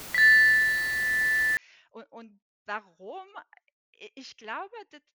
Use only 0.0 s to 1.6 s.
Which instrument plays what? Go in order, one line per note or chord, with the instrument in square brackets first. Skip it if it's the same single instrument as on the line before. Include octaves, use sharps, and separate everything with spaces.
[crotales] A6 B6